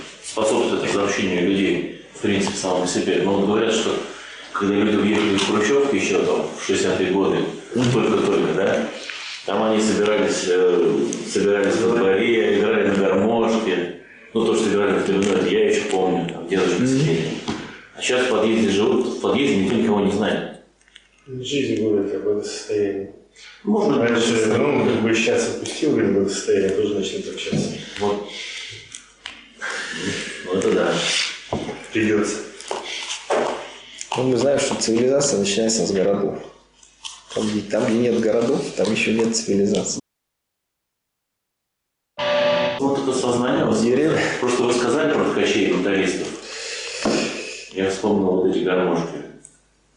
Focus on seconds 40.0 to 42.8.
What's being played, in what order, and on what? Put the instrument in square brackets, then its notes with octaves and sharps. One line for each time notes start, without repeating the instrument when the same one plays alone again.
[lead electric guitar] F2 B2 [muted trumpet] D5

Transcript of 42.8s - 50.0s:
Ну, вот это сознание. Вот, Деревья. Просто вы сказали про ткачей и металлистов. Я вспомнил вот эти гармошки